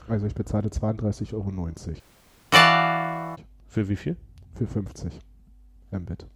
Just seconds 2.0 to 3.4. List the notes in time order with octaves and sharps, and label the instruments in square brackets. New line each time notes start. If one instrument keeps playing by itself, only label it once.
[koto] E3 F#4 D5 F5 A5